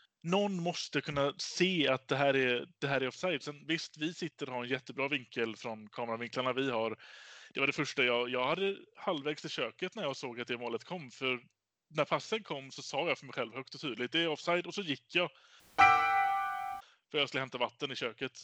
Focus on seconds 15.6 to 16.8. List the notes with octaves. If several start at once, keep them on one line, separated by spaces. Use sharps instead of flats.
F#5 G5 D6 E6 B6 D7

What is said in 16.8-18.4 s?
för jag skulle hämta vatten i köket.